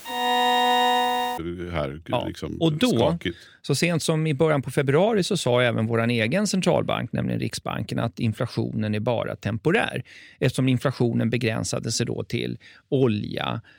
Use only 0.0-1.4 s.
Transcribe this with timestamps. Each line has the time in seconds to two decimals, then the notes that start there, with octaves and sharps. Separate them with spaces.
0.11 B3 A#5